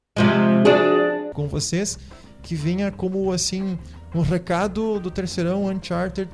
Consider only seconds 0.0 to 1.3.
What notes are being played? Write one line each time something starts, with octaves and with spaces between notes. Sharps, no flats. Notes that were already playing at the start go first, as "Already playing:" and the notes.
C3 F3 G#3
D4 F#4 G#4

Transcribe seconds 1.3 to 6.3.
com vocês, que venha como assim um recado do terceirão Uncharted